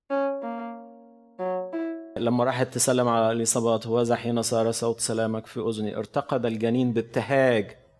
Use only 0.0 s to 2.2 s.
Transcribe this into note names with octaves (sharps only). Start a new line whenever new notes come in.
C#4
A#3
F#3
E4